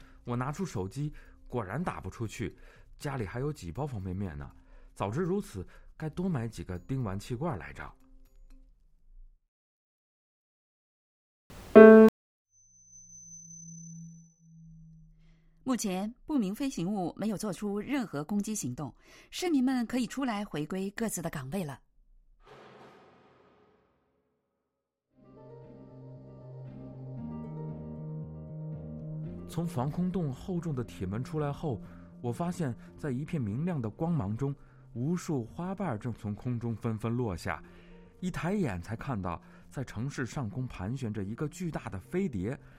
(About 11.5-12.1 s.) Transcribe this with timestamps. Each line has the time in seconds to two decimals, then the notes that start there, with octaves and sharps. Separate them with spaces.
11.76 A3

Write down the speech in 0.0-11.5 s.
我拿出手机，果然打不出去。家里还有几包方便面呢，早知如此，该多买几个丁烷气罐来着。